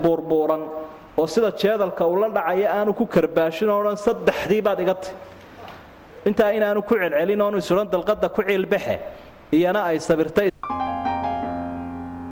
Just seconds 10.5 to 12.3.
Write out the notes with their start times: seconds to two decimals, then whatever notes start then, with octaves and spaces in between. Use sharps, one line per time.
10.63 D6
10.69 F2 G#5 C6
10.80 G5
10.87 F5 G#5
11.05 F2 G5 A#5
11.23 F5 G#5
11.43 F2